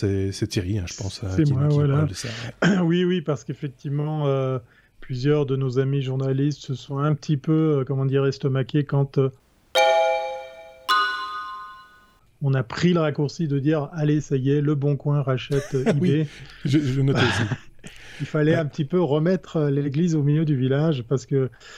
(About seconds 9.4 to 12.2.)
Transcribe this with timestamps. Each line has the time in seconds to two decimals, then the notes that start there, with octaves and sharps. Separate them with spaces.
9.75 C5 E5 G#5 D7
10.89 C6 D#6 F#6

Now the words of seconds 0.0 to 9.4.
C'est Thierry, hein, je pense. C'est moi, voilà. oui, oui, parce qu'effectivement, plusieurs de nos amis journalistes se sont un petit peu, comment dire, estomaqués quand